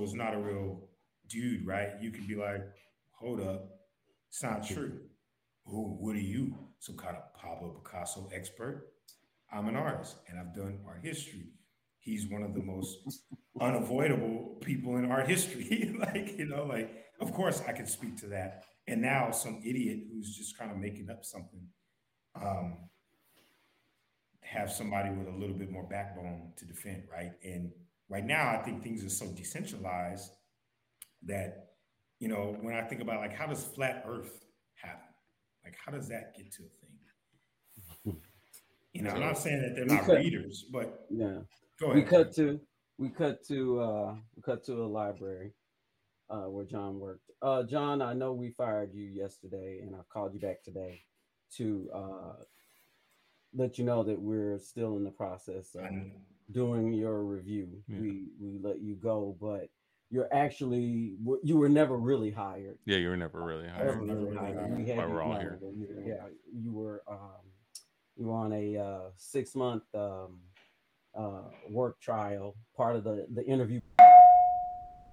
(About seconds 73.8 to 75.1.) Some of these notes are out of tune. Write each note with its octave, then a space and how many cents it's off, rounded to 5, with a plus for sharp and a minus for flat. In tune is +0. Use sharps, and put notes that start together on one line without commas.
F#5 -45